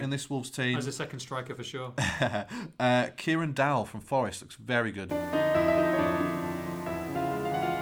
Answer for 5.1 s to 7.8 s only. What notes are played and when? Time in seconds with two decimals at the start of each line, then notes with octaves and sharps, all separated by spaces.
5.11 F2 D4 D5
5.33 D3 D#4 D#5
5.55 F2 E4 E5
5.68 E5
5.77 F3 D#4 D#5
5.93 C#5
5.98 F2 D4 D5
6.20 D3
6.42 F2
6.64 F3
6.86 E2 E4 E5
7.08 C#3
7.15 F4 F5
7.30 G#3
7.45 F5
7.52 E3 F#5
7.62 F4 F5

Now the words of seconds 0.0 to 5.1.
in this Wolves team. As a second striker for sure. uh, Kieran Dowell from Forest looks very good.